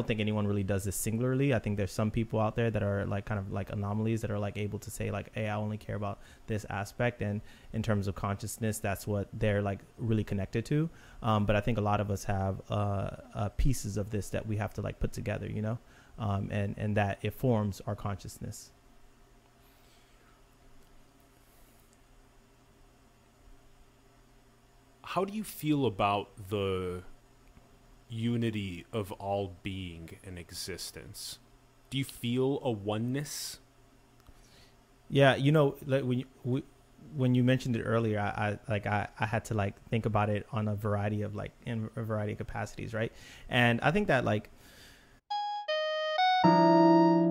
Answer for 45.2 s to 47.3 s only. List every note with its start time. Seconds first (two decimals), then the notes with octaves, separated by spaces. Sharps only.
45.31 G#5
45.68 D#5
46.18 F#5
46.44 F3 D4 E4 A#5